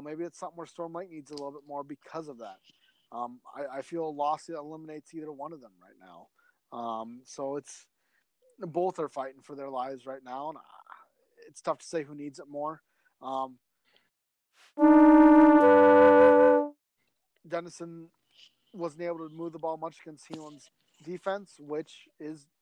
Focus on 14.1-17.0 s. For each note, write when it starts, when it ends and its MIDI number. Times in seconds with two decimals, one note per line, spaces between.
14.80 16.67 62
14.80 15.58 63
15.62 16.57 71